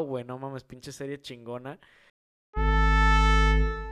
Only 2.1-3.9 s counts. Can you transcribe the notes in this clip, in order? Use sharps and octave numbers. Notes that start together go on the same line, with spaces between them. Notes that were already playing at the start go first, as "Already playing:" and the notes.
G#1 A4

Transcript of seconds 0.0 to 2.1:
güey, no mames, pinche serie chingona.